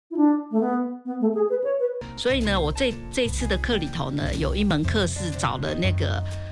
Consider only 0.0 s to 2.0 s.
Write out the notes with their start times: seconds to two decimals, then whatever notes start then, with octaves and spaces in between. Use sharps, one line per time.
0.11 E4
0.17 D4
0.51 A3
0.60 B3
1.05 B3
1.21 A3
1.35 G#4
1.50 B4
1.64 C#5
1.80 B4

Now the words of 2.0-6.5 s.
所以呢，我这这次的课里头呢，有一门课是找了那个